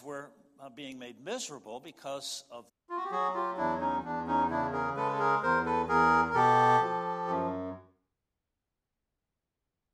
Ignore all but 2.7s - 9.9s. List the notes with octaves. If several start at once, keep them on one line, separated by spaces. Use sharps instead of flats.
F4
F#4
G4
F#3 F#4 G#4
F4 G4
E2 D4 E4
C#4 D#4
E2 D4
C#4 D#4
C#3 D4 E4
G#4 A#4
G#3 A4 B4
A4
G#4 A#4
E2 A#4 C5
A4 B4
E2 G#4 A#4
A#4
B2 G4 A4
F3
F#2